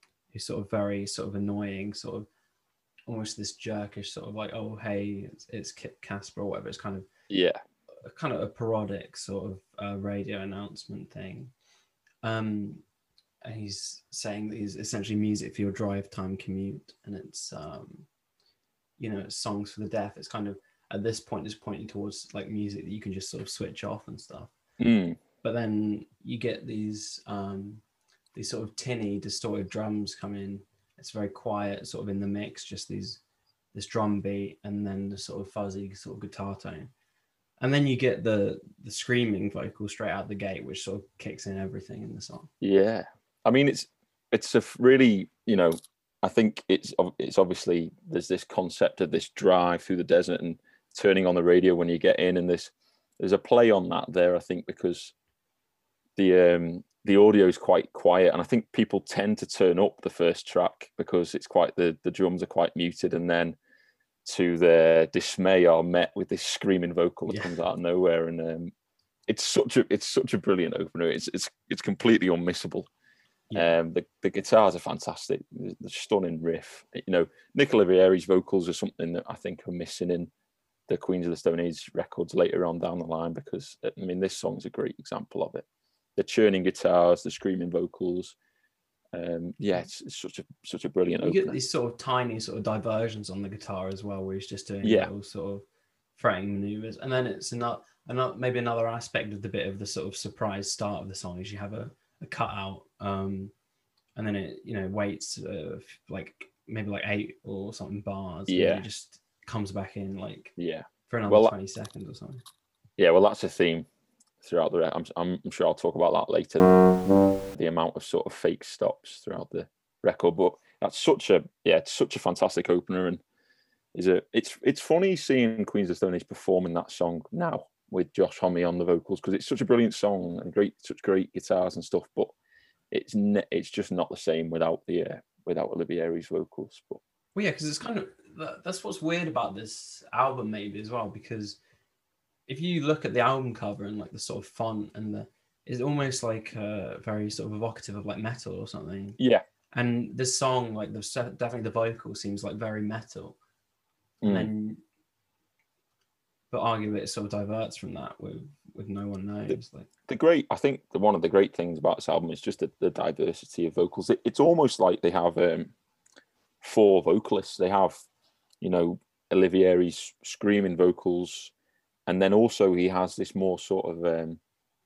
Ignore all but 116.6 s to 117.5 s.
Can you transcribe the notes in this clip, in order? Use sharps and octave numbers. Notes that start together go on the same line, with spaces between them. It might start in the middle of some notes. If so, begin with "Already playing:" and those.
Already playing: F#2
G2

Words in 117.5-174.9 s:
The amount of sort of fake stops throughout the record, but that's such a yeah, it's such a fantastic opener, and is a it's it's funny seeing Queens of Stone Age performing that song now with Josh Homme on the vocals because it's such a brilliant song and great such great guitars and stuff, but it's ne- it's just not the same without the uh, without Oliveri's vocals. But Well, yeah, because it's kind of that's what's weird about this album, maybe as well. Because if you look at the album cover and like the sort of font and the, it's almost like uh, very sort of evocative of like metal or something. yeah, And this song, like the definitely the vocal seems like very metal, and mm, then but arguably it sort of diverts from that with with no one knows. Like the great I think the, one of the great things about this album is just the, the diversity of vocals. It, it's almost like they have um, four vocalists. They have, you know, Oliveri's screaming vocals, and then also he has this more sort of um,